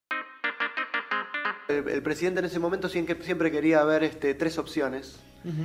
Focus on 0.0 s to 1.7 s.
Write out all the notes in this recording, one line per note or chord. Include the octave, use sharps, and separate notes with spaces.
C4 D#4
A#3 D4
A#3 D4
C4 D#4
A#3 D4
G#3 C4
D4
G#3 C4